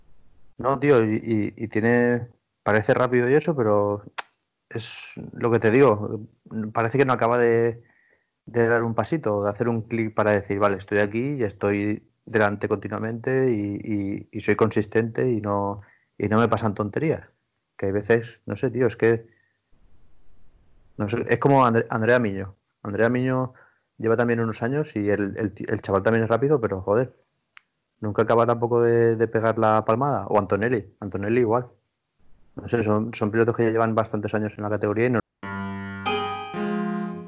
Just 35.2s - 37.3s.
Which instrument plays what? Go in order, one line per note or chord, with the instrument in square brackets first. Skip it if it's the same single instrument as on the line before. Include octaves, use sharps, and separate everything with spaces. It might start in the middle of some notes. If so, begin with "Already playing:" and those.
[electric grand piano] G2
[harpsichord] G#4 G5
[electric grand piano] F3 G#3